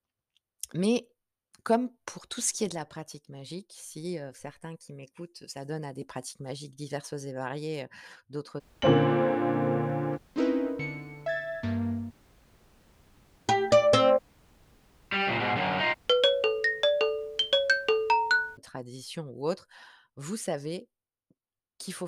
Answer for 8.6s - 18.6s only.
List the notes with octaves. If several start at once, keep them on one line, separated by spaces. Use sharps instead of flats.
A#2 D3 A#3 C4 C#4 F#7
C4 C#4 D#4 E4 A#4 B4
D3 C#7
E5 G#6 A6
G2 A#3
G4
D5
C4
G3
C#2 A#2
G#2 B2
F#2 D3
D#4 F4
B4
C#5
A4
A#6
D5
A4
G7
C#5
G6
A4
A#5
F#6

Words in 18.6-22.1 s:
traditions ou autres, vous savez qu'il faut